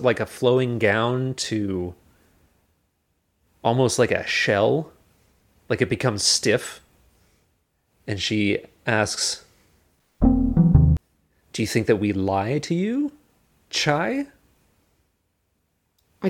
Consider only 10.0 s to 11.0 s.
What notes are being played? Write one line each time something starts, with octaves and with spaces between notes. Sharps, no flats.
E1 A#3 C4
E3 F#3
D#2 C3 D#3